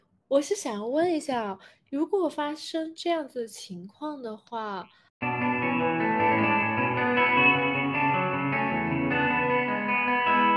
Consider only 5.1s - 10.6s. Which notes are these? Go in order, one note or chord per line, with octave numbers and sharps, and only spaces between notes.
B2 D4
B2 D4
E3 C#4
E3
A3
A2 D4
C#4
G#3
D4
A2
B2 C#4
B3 D4
B3 E4
C#3 F#4
C#3
C#3
C#3 D4
F#3
C#3
A3 C#4
E2
C#3
B3 D4
B3
B3
G#3
B3
B3
G#3 E4